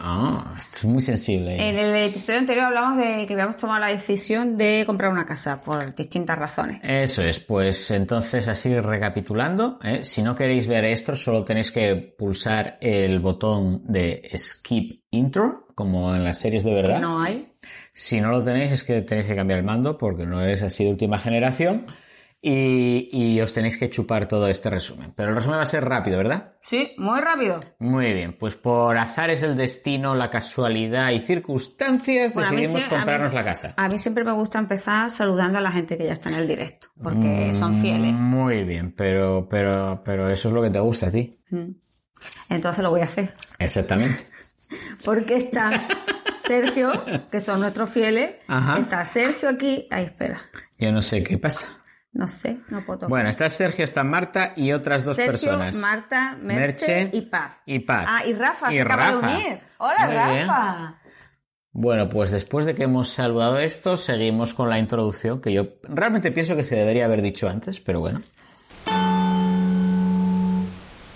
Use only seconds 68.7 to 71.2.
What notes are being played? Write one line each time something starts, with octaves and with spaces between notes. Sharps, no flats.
F#2 A4